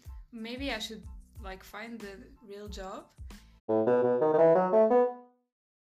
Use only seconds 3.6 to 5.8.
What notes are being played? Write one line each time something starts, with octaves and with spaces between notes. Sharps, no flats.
A2
B2
B2
D#3
D#3
E3
F#3
A3
B3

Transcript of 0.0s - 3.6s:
maybe I should like find the real job.